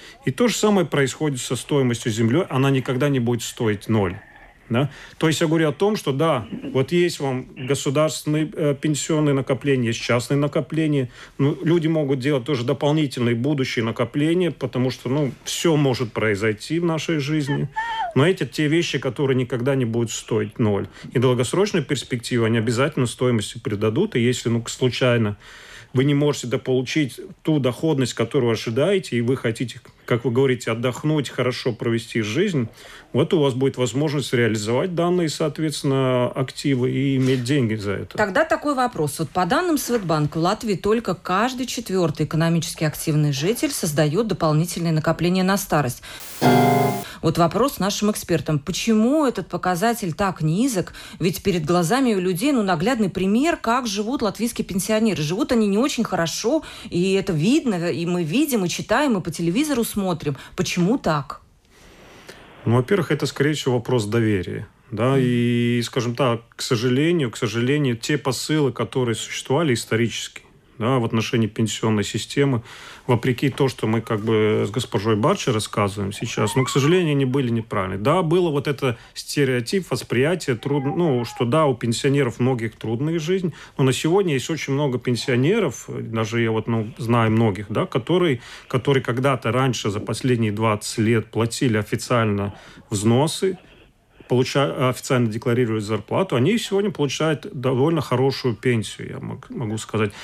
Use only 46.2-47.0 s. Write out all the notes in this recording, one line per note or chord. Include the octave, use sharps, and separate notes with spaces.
F#2 B2 D3 G3 G#4 F5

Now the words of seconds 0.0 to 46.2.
И то же самое происходит со стоимостью земли. Она никогда не будет стоить ноль. Да? То есть я говорю о том, что да, вот есть вам государственные э, пенсионные накопления, есть частные накопления. Ну, люди могут делать тоже дополнительные будущие накопления, потому что ну, все может произойти в нашей жизни. Но эти те вещи, которые никогда не будут стоить ноль. И долгосрочной перспективы они обязательно стоимостью придадут. И если ну, случайно вы не можете дополучить ту доходность, которую ожидаете, и вы хотите, как вы говорите, отдохнуть, хорошо провести жизнь, вот у вас будет возможность реализовать данные, соответственно, активы и иметь деньги за это. Тогда такой вопрос. Вот по данным Светбанка, в Латвии только каждый четвертый экономически активный житель создает дополнительные накопления на старость.